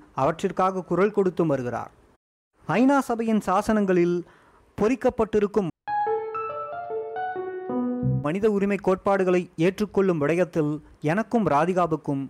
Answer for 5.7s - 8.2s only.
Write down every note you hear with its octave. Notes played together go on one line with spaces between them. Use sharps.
G#5
A4
E6
D5
F5
A4
F#5
F#4
B3
C2